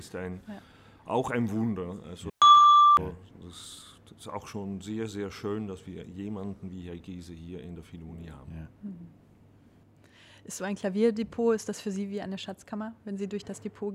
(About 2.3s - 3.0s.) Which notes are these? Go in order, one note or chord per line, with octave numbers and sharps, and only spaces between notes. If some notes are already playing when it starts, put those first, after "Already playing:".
D6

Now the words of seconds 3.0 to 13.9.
ja. das, das, ist auch schon sehr, sehr schön, dass wir jemanden wie Herr Giese hier in der Philharmonie haben. Ja. Mhm. Ist so ein Klavierdepot, ist das für Sie wie eine Schatzkammer, wenn Sie durch das Depot